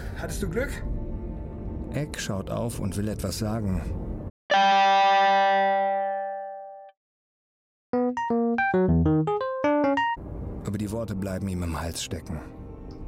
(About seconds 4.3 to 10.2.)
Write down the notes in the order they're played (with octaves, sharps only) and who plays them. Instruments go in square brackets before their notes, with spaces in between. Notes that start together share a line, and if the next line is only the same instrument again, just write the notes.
[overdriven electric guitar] D5 G5
[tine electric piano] B3
A#5
A#3
G5
F#3
E2
D#3
G#4
C5
D4
C#4
A#5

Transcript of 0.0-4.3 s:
Hattest du Glück? Eck schaut auf und will etwas sagen,